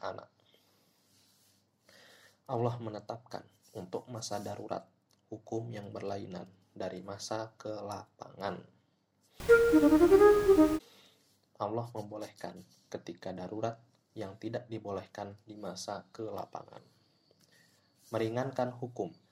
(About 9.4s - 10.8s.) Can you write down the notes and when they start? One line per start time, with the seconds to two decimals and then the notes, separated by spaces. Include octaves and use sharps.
9.49 A#4
9.72 D#4
9.81 D4
9.90 D#4
10.00 F4
10.10 G4
10.19 G#4
10.47 G4
10.57 D#4